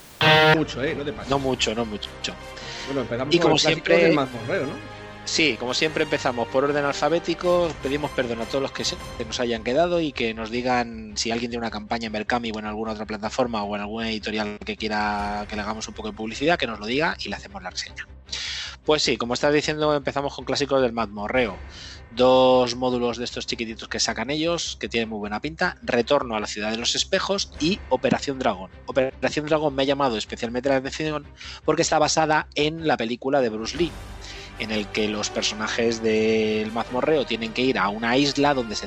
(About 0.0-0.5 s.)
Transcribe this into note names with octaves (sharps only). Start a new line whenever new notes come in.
D#3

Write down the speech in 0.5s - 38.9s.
no mucho, ¿eh? No te pases. No mucho, no mucho. Bueno, empezamos Y con como el siempre- del ¿no? Sí, como siempre empezamos por orden alfabético, pedimos perdón a todos los que se nos hayan quedado y que nos digan si alguien tiene una campaña en Berkami o en alguna otra plataforma o en alguna editorial que quiera que le hagamos un poco de publicidad, que nos lo diga y le hacemos la reseña. Pues sí, como estás diciendo, empezamos con clásicos del mazmorreo. Dos módulos de estos chiquititos que sacan ellos, que tienen muy buena pinta. Retorno a la ciudad de los espejos y Operación Dragón. Operación Dragón me ha llamado especialmente la atención porque está basada en la película de Bruce Lee en el que los personajes del mazmorreo tienen que ir a una isla donde se